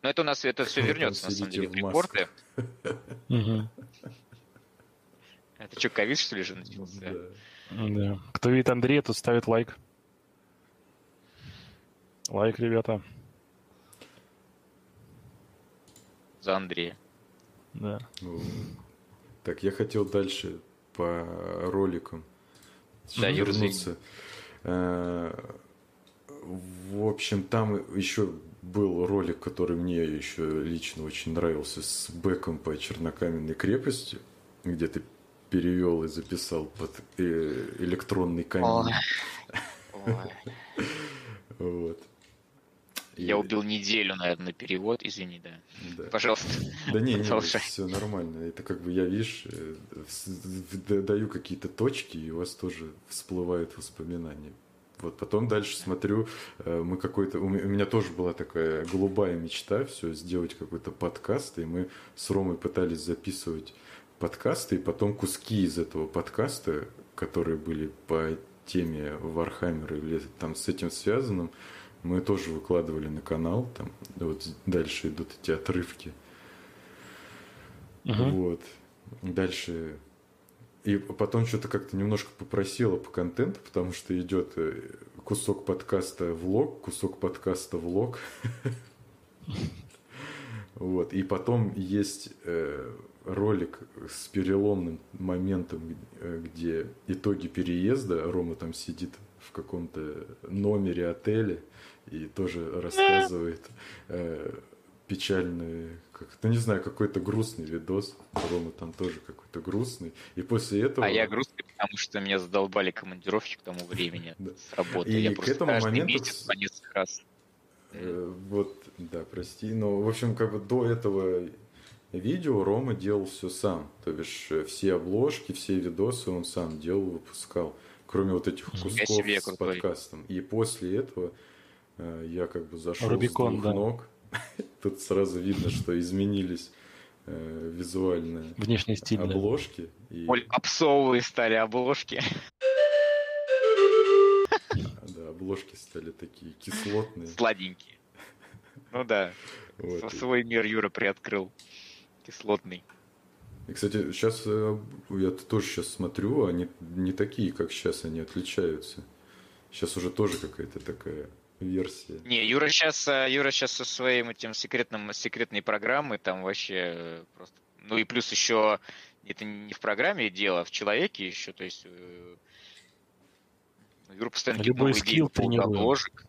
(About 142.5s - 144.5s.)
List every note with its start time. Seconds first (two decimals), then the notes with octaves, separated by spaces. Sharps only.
142.62 C5
142.76 D5
142.91 D5
143.48 C5
143.63 A4
143.76 G4
143.91 A4
144.04 G4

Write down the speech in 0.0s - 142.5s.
Но это у нас это все вернется, на самом деле, в репорты. Это что, ковид, что ли, же начался? Да. Кто видит Андрея, тот ставит лайк. Лайк, ребята. За Андрея. Да. Так, я хотел дальше по роликам да, вернуться. Э, в общем, там еще был ролик, который мне еще лично очень нравился, с бэком по чернокаменной крепости, где ты перевел и записал под э, электронный камень. Вот. Я убил неделю, наверное, на перевод, извини, да. да. Пожалуйста. Да не, не, все нормально. Это как бы я, видишь, э, даю какие-то точки, и у вас тоже всплывают воспоминания. Вот потом дальше смотрю, э, мы какой-то, у меня тоже была такая голубая мечта, все сделать какой-то подкаст, и мы с Ромой пытались записывать подкасты, и потом куски из этого подкаста, которые были по теме Вархаммера или там с этим связанным, мы тоже выкладывали на канал, там вот дальше идут эти отрывки. Uh-huh. Вот. Дальше. И потом что-то как-то немножко попросила по контенту, потому что идет э, кусок подкаста влог, кусок подкаста влог. Вот. И потом есть э, ролик с переломным моментом, э, где итоги переезда. Рома там сидит в каком-то номере отеля и тоже рассказывает э, печальный, как, ну не знаю, какой-то грустный видос. Рома там тоже какой-то грустный. И после этого... А я грустный, потому что меня задолбали командировки к тому времени с работы. И я к этому моменту... месяц по несколько раз Э, вот, да, прости. Но, в общем, как бы до этого видео Рома делал все сам. То бишь, э, все обложки, все видосы он сам делал, выпускал. Кроме вот этих кусков с подкастом. И после этого я как бы зашел Рубикон, с двух да. ног. Тут сразу видно, что изменились э, визуально Внешний стиль, обложки. Да. И... Попсовые стали обложки.